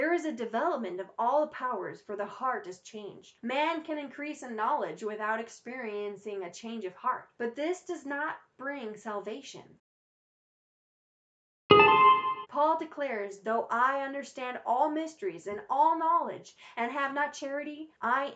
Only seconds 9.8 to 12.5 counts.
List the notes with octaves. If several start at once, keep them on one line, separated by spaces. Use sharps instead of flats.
G#4
A5
C6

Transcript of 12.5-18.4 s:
Paul declares, Though I understand all mysteries and all knowledge, and have not charity, I